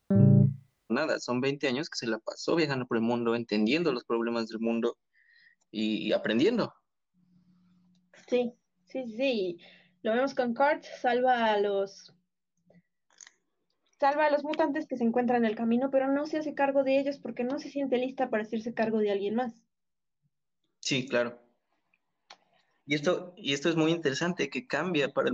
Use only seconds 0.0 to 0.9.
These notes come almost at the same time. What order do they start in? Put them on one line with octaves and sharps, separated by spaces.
G3 A2 C#3